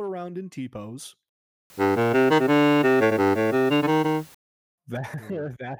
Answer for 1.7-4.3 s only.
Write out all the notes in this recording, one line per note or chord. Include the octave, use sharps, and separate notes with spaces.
G2
A#2
C3
D#3
C3
D3
C3
A2
A2
G2
A2
C3
D3
D3
D#3
D#3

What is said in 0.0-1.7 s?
around in T pose.